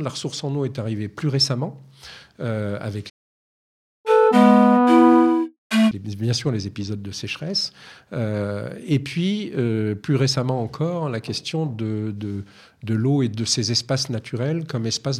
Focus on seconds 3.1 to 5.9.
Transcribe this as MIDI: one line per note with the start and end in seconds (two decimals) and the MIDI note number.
4.08 4.28 69
4.08 4.28 71
4.33 4.74 56
4.33 5.44 59
4.88 5.42 64
5.72 5.86 57